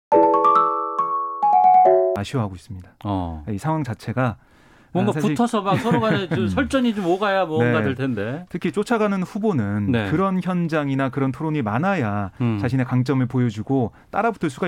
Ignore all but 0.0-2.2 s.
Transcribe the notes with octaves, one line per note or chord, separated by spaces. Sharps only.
E4 G#4 B4 D5 A5
A5
C#6
D6
E6
C#6
G#5
F#5
F#5
F#5
F#4 C#5 E5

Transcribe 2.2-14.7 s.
아쉬워하고 있습니다. 어. 이 상황 자체가 뭔가 아, 붙어서 막 서로 간에 좀 설전이 좀 오가야 뭔가 네. 될 텐데. 특히 쫓아가는 후보는 네. 그런 현장이나 그런 토론이 많아야 음. 자신의 강점을 보여주고 따라붙을 수가